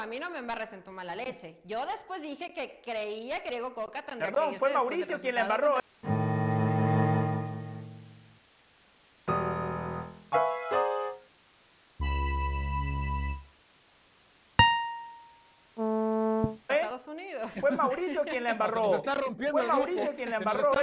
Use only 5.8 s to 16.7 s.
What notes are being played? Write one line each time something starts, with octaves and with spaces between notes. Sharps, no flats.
A2 D#3
E1 G3 F#4 D#6
B4 E5 F5 G#5 C#6
G#4 C5 D5 F#5 A#5 D#6
C#2 B5 E7
A#5
A3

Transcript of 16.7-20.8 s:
¿eh? Fue Mauricio quien la embarró. Se está rompiendo fue Mauricio quien la embarró.